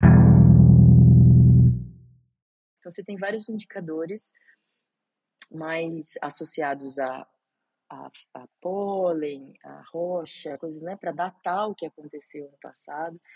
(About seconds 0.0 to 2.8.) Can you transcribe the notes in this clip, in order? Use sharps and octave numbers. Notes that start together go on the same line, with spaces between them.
B1 E2 E3 G3